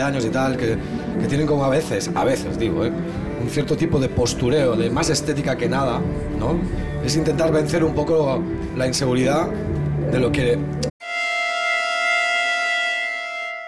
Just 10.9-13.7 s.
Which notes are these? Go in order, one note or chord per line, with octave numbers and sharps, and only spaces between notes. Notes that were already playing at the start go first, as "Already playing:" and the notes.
E5 F5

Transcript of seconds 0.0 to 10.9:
años y tal, que, que tienen como a veces, a veces digo, eh, un cierto tipo de postureo, de más estética que nada, ¿no? Es intentar vencer un poco la inseguridad de lo que